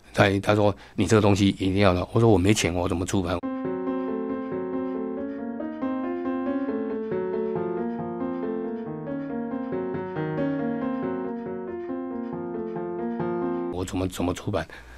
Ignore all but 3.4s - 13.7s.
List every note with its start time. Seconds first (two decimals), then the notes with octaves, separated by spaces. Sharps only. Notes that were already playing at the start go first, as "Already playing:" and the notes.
3.43 C4
3.64 F#3
3.87 C4
4.08 A3
4.29 C4
4.52 F#3
4.73 C4
4.95 A3
5.17 C#4
5.38 A#3
5.60 D#4
5.82 C4
6.03 F4
6.25 C4
6.46 C#4
6.68 A3
6.90 A3
7.11 F#3
7.33 A3
7.55 F3
7.77 A#3
7.99 F3
8.20 C4
8.43 A3
8.64 A#3
8.86 D#3
9.07 C#4
9.29 A#3
9.51 C4
9.72 F#3
9.94 F#3
10.16 D#3
10.37 C#4
10.59 A#3
10.81 C4
11.02 F#3
11.24 A#3
11.46 F#3
11.67 F4
11.89 C4
12.10 A#3
12.32 F3
12.54 A3
12.76 F3
12.98 A#3
13.19 F3
13.42 C4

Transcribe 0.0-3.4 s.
他他说你这个东西一定要的，我说我没钱，我怎么出版？